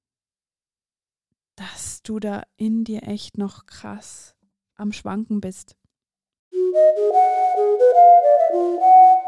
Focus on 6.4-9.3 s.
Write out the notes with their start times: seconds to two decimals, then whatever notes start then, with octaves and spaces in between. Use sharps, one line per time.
6.53 F#4
6.74 D#5
6.96 G#4
7.13 F#5
7.56 G#4
7.79 B4
7.94 F5
8.22 D5
8.38 E5
8.52 F4
8.80 F#5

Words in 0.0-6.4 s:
dass du da in dir echt noch krass am Schwanken bist.